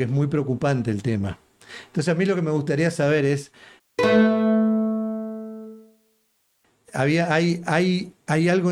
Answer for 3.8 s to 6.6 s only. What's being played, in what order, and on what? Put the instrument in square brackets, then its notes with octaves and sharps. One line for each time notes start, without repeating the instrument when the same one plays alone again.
[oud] A3 B4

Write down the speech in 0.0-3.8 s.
que es muy preocupante el tema. Entonces a mí lo que me gustaría saber es,